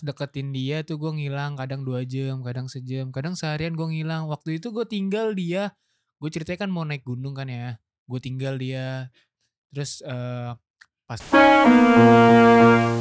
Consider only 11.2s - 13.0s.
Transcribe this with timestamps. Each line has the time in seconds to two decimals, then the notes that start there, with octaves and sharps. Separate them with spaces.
11.33 C#4 D#4
11.65 A#3 B3
11.96 A#2
12.28 A#2
12.60 A#2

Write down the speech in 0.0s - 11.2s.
deketin dia tuh gue ngilang kadang dua jam, kadang sejam, kadang seharian gue ngilang. Waktu itu gue tinggal dia, gue ceritanya kan mau naik gunung kan ya, gue tinggal dia. Terus eh pas